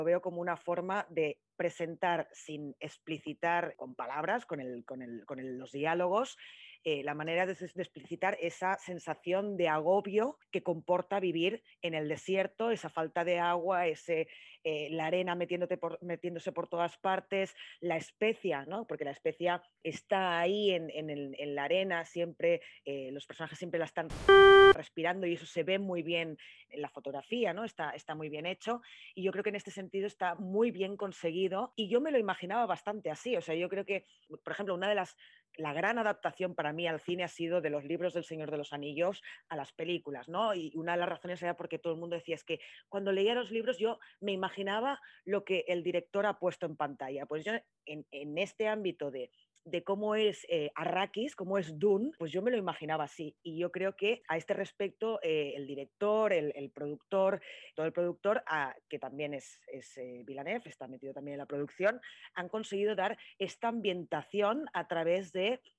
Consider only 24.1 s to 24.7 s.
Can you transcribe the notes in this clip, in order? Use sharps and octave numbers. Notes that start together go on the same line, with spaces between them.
G4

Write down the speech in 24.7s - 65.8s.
respirando y eso se ve muy bien en la fotografía, ¿no? está, está muy bien hecho y yo creo que en este sentido está muy bien conseguido y yo me lo imaginaba bastante así, o sea, yo creo que, por ejemplo, una de las la gran adaptación para mí al cine ha sido de los libros del Señor de los Anillos a las películas, ¿no? Y una de las razones era porque todo el mundo decía es que cuando leía los libros yo me imaginaba lo que el director ha puesto en pantalla. Pues yo en este ámbito de de cómo es eh, Arrakis, cómo es Dune, pues yo me lo imaginaba así. Y yo creo que a este respecto, eh, el director, el, productor, todo el productor, ah, que también es, es eh, está metido también en la producción, han conseguido dar esta ambientación a través de